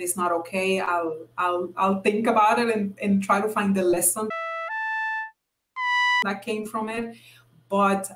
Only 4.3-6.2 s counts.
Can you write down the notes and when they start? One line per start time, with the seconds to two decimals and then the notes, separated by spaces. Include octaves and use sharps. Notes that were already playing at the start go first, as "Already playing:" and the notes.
Already playing: E5
4.69 A5
5.78 B5